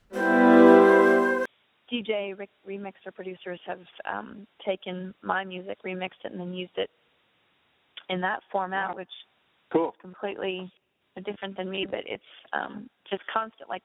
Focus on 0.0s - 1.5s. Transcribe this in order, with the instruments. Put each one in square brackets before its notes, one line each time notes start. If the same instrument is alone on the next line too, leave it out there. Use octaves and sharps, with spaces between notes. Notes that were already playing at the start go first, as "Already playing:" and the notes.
[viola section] G3 B3 E4 B4 [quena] C5